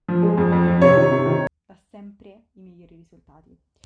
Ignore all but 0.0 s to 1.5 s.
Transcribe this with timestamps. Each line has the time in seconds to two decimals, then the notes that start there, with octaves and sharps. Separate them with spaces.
0.08 F3
0.23 G#3
0.37 F2
0.52 F2
0.67 F2
0.82 C3 C#5
0.97 D#3
1.11 C3
1.26 D#3